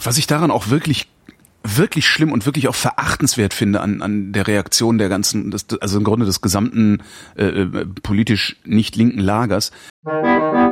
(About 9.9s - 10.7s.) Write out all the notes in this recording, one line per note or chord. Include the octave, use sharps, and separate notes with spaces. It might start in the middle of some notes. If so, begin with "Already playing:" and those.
D#3
G3 B3 E4
D#3
G3 B3 E4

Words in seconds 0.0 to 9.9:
Was ich daran auch wirklich wirklich schlimm und wirklich auch verachtenswert finde an, an der Reaktion der ganzen, des, also im Grunde des gesamten äh, äh, politisch nicht linken Lagers,